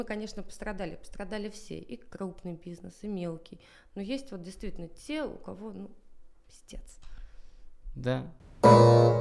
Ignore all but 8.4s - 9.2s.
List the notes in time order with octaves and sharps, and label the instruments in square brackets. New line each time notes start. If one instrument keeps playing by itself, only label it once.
[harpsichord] A#2 [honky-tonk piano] G#3 B4 C#5 [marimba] D5 B5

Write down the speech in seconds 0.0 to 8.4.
Мы, конечно, пострадали. Пострадали все. И крупный бизнес, и мелкий. Но есть вот действительно те, у кого, ну, пиздец. Да.